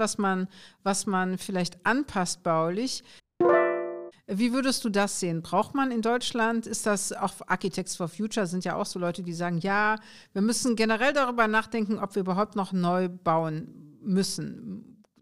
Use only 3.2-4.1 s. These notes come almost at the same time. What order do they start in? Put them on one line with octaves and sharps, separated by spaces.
F4 B4 D5 E5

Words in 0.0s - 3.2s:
was man, was man vielleicht anpasst baulich.